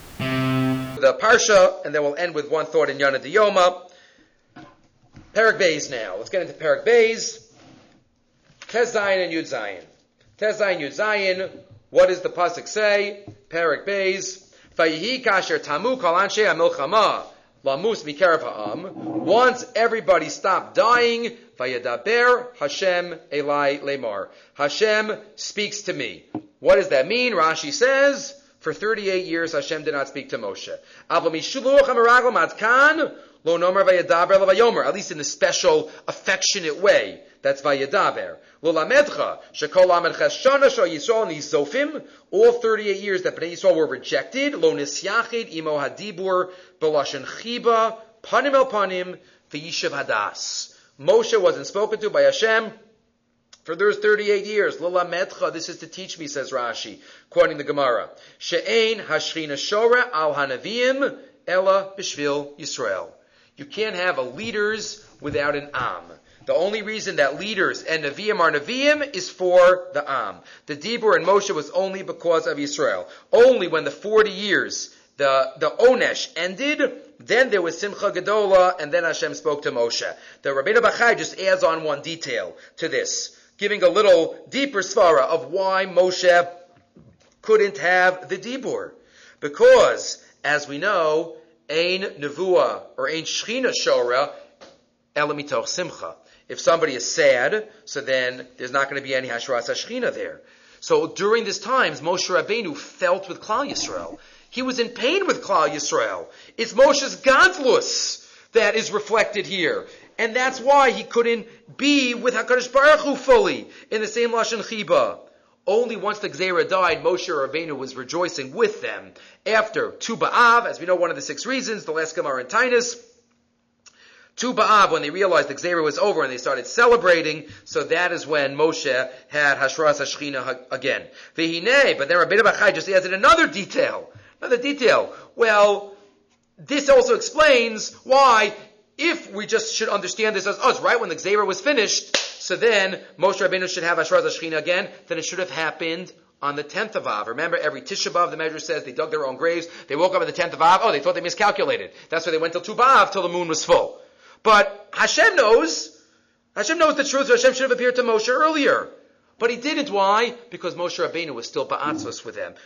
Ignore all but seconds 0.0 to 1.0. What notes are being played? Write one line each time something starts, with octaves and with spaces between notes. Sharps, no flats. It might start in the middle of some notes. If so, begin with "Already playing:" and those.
C3